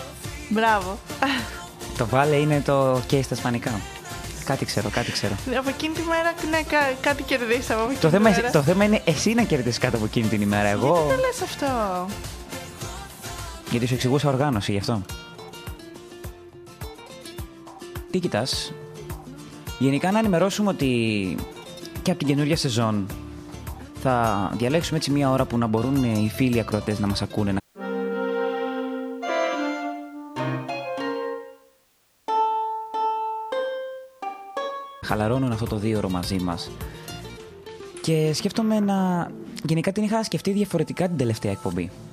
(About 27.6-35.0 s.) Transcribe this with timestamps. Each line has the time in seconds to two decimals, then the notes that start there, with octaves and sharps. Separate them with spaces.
27.76 G3 C4 A#4
28.08 C4 A#4
29.23 E4 C5 D5 F5
29.55 D4
30.10 D4
30.36 C3 D#3 E4 D#5
30.68 C#5 F5 G#5
30.84 C5
30.97 C#4 A#4
32.28 A4
32.94 A4
33.52 C5
34.22 G4
34.57 C#5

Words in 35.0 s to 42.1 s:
χαλαρώνουν αυτό το δύο ώρο μαζί μας. Και σκέφτομαι να... Γενικά την είχα σκεφτεί διαφορετικά την τελευταία εκπομπή.